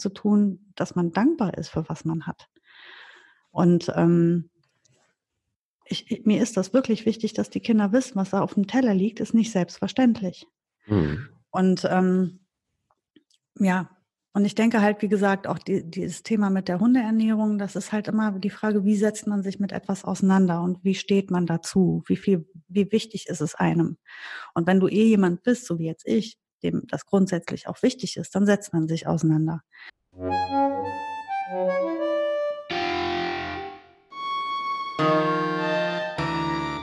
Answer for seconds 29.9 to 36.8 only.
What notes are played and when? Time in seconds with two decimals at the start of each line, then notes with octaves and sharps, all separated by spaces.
30.15 F#2
30.31 G#5
30.49 C#4
30.68 G2
30.84 A5
31.29 G5
31.48 F#3
31.67 C#5
31.82 E4
31.99 D5
32.71 F4 G4
34.14 C#6
34.99 D#3 F3 G5
35.58 D#5 A5
36.18 D2 E3 A#5 D6